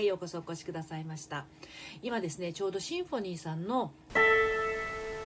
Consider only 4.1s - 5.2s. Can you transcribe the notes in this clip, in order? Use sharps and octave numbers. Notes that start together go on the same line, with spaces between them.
A4 E5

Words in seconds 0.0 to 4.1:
ようこそお越しくださいました。今ですね、ちょうどシンフォニーさんの